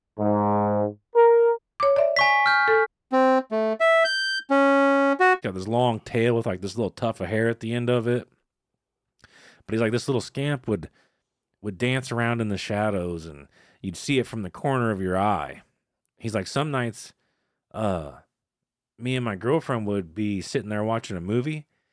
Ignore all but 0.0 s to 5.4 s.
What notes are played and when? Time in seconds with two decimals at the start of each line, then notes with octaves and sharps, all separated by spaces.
0.19 G#2
1.15 A#4
1.80 C#5 D6
1.96 D5 E5
2.16 G#5 C#6 B6
2.46 F6 G6
2.68 A4
3.12 C4
3.51 A3
3.80 E5
4.04 G6
4.50 C#4
5.20 F#4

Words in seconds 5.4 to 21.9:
got this long tail with like this little tuft of hair at the end of it. But he's like this little scamp would would dance around in the shadows, and you'd see it from the corner of your eye. He's like some nights, uh, me and my girlfriend would be sitting there watching a movie,